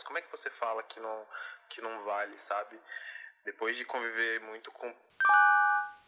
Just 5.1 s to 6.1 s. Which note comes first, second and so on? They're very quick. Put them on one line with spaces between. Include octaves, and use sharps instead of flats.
G6 D6 G#5 F#6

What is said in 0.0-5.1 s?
Como é que você fala que não, que não vale, sabe? Depois de conviver muito com,